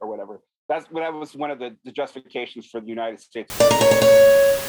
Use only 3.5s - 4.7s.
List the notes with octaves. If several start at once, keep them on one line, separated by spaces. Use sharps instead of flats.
D5
A#5
C#5
C#5
C#5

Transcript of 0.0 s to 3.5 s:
or whatever. That's that was one of the, the justifications for the United States